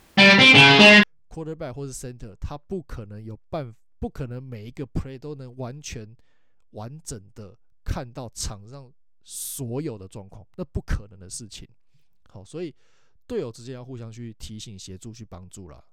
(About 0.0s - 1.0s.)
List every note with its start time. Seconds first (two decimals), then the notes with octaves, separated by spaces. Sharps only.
0.18 G3
0.39 C4
0.55 C#3
0.79 G#3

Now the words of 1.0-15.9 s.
quarterback 或是 center，他不可能有办，不可能每一个 play 都能完全 完整的看到场上所有的状况，那不可能的事情。好，所以。队友之间要互相去提醒、协助、去帮助啦。